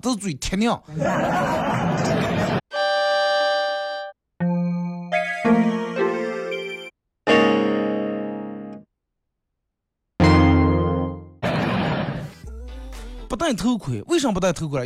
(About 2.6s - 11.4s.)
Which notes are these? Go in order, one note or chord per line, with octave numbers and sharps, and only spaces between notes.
D5 G5
F3
D#5 F5 G#6 B6 C#7 D#7
F3 A3 A#3 A#4 A#6
F4 G4 A4 C5
D7 G7
C#2 G#2 A#3 C#5
F2 D#3 C6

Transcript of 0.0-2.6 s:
都是嘴贴硬。